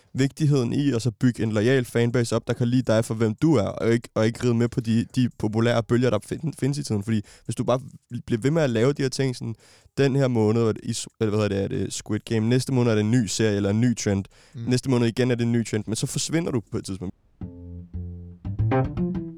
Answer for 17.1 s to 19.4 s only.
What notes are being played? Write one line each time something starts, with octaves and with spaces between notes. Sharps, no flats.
F2
F2
G2
A2
C3
D3
F3
E3